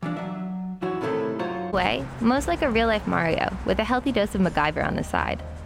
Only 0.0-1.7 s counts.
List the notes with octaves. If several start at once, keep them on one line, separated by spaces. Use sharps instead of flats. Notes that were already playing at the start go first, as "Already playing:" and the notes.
E3 F3 D4
F#3 E5
F#2 E3 E4 F#4 C#5
A2 C3 D#3 A3 E4 A4
F#2 F4 C5 C#5 A#5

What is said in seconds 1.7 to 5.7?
way, most like a real life Mario, with a healthy dose of MacGyver on the side.